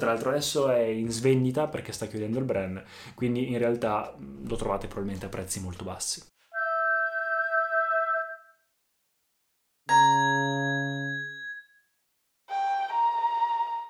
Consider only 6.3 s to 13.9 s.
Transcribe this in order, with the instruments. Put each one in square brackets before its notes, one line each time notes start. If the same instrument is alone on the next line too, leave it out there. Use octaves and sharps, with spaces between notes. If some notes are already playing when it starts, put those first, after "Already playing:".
[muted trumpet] E5 [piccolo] G6
[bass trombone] C#3 [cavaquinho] A#5 [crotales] G#6
[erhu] G5
A#5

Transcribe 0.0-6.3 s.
Tra l'altro, adesso è in svendita perché sta chiudendo il brand, quindi in realtà lo trovate probabilmente a prezzi molto bassi.